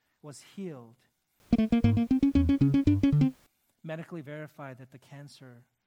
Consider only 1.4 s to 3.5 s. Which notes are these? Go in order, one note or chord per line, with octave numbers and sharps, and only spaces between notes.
A#3
A3
A#3
G#2 A#3
A#3
C4
C#4
E2 C#4
C#4
C#3 C#4
C#4
G2 D4
C#4
D3
C4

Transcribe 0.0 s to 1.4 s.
was healed.